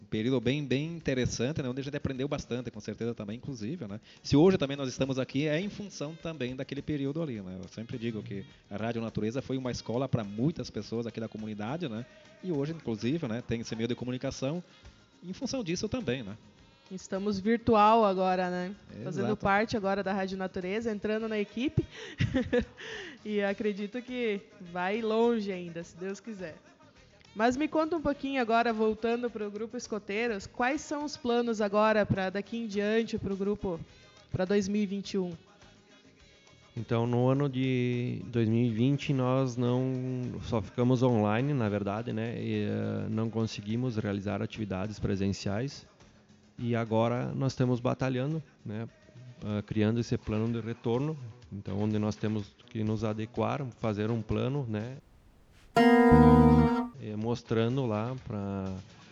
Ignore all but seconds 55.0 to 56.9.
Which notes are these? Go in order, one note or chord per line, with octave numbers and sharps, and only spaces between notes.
A#3 B3
D#2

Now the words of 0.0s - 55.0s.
período bem, bem interessante, né, onde a gente aprendeu bastante, com certeza também, inclusive. Né? Se hoje também nós estamos aqui, é em função também daquele período ali. Né? Eu sempre digo que a Rádio Natureza foi uma escola para muitas pessoas aqui da comunidade, né? e hoje, inclusive, né, tem esse meio de comunicação em função disso também, né? Estamos virtual agora, né? Exato. Fazendo parte agora da Rádio Natureza, entrando na equipe. e acredito que vai longe ainda, se Deus quiser. Mas me conta um pouquinho agora, voltando para o grupo Escoteiros, quais são os planos agora para daqui em diante para o grupo para 2021? Então, no ano de 2020 nós não só ficamos online, na verdade, né? E, uh, não conseguimos realizar atividades presenciais. E agora nós estamos batalhando, né? Uh, criando esse plano de retorno. Então, onde nós temos que nos adequar, fazer um plano, né?